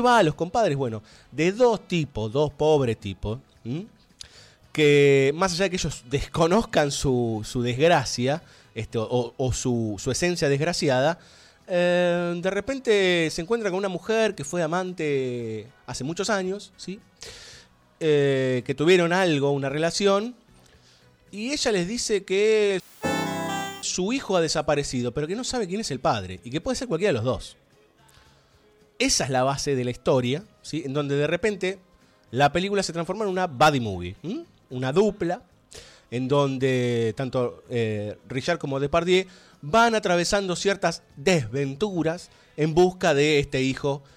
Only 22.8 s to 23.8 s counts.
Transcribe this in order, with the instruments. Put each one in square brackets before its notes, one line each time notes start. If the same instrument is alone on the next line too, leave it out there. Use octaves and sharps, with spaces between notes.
[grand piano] G2 E3 C4 [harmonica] A4
[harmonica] E4
G4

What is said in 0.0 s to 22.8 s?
va los compadres? Bueno, de dos tipos, dos pobres tipos, que más allá de que ellos desconozcan su, su desgracia este, o, o su, su esencia desgraciada, eh, de repente se encuentra con una mujer que fue amante hace muchos años, ¿sí? Eh, que tuvieron algo, una relación, y ella les dice que